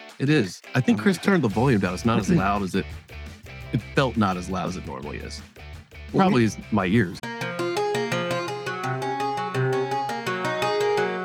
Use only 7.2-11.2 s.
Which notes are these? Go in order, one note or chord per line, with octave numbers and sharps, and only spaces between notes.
A#3
F3
F4
G#4
A#3
F3
F4
G#4
F#3
C3
C#4
G#4
F#3
C3
C#4
G#4
A#3
F#3
D#4
G#4
A#3
F#3